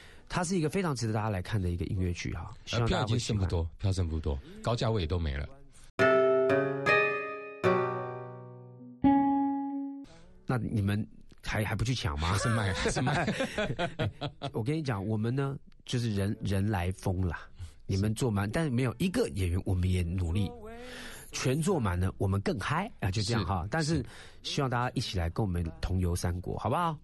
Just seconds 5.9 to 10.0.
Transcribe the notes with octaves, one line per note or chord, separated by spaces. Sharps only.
C3 A4
C#3
G#4 D5 D#5
B2 F#3 G4
C#4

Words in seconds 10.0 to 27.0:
那你们还还不去抢吗？是卖是卖。我跟你讲，我们呢就是人人来疯了，你们坐满，但是没有一个演员，我们也努力。全坐满了，我们更嗨啊！就这样哈，但是希望大家一起来跟我们同游三国，好不好？